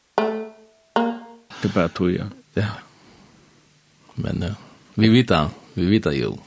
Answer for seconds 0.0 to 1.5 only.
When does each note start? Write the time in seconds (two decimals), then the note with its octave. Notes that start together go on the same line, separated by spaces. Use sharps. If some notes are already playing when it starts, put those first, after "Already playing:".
0.18 A3
0.96 A#3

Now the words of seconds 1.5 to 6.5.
Det är bara tog, ja. Ja. Men uh, vi vet vi vet ju